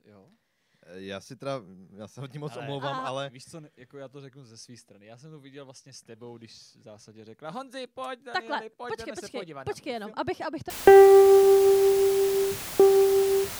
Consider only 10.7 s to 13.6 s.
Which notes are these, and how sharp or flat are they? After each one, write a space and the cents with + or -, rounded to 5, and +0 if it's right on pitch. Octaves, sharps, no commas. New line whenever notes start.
G4 +0
G4 -5